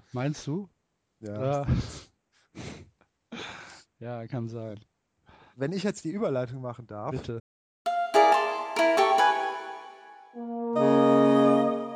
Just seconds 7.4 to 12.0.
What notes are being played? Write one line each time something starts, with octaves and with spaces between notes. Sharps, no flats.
F5
E4 G#4 A#4 D5
A5 C6
E4 A#4
G4 A4 C#6
B4 G#5
A#3
C#3 D#5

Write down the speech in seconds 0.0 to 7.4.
Meinst du? Ja. Ja. ja, kann sein. Wenn ich jetzt die Überleitung machen darf. Bitte.